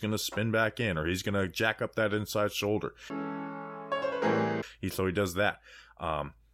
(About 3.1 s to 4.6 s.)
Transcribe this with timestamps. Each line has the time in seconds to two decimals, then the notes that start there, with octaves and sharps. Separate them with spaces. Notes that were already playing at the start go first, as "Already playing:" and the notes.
Already playing: E3 G#3 C#4 A4
3.92 C#5
4.02 C5
4.12 B4
4.22 A2 E3 G3 C4 G#4 A#4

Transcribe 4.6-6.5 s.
He, so he does that. Um,